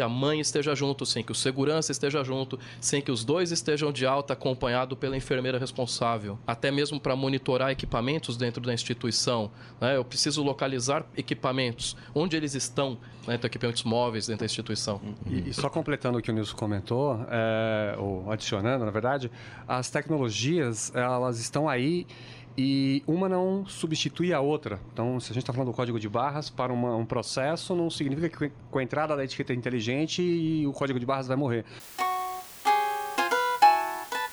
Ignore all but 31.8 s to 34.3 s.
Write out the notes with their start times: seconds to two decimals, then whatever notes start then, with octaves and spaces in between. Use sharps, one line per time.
31.99 F#4 C#6
32.65 G4 G#4 C#5
33.18 F4 C5 G#5
33.31 B4 F5
33.62 E4 F#4 G#5 A5
34.12 B4 A5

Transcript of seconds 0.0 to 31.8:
a mãe esteja junto, sem que o segurança esteja junto, sem que os dois estejam de alta acompanhado pela enfermeira responsável. Até mesmo para monitorar equipamentos dentro da instituição. Né? Eu preciso localizar equipamentos, onde eles estão, né? então, equipamentos móveis dentro da instituição. E, e só completando o que o Nilson comentou, é, ou adicionando, na verdade, as tecnologias elas estão aí e uma não substitui a outra. Então, se a gente está falando do código de barras para uma, um processo, não significa que com a entrada da etiqueta inteligente e o código de barras vai morrer.